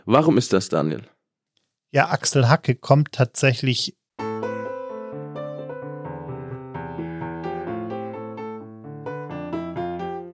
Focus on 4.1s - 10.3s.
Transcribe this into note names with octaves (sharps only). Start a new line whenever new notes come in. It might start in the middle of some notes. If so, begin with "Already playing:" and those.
A2 A4
C4 B4
C4
A3
D3
C4 D5
C4
B4
D3
E2
C3
C3
E2
E3
E2
F3 G4
A2 F4
C4 G4
A2 A4
A2 A4
A2
D3
D3 B4
F2 D4
F2 E4
F2 F4
F3 G4